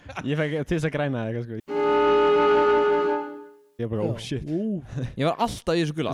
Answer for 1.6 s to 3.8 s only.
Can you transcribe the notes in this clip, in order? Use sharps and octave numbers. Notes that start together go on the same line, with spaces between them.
D4 G#4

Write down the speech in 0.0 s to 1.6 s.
Ég fekk til þess að græna eitthvað sko.